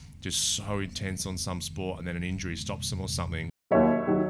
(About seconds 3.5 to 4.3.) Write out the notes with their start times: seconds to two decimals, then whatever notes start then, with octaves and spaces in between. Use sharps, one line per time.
3.71 D#2 D#3 F#3 C#5 E5
4.07 D#3 F#3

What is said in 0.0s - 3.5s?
just so intense on some sport and then an injury stops them or something.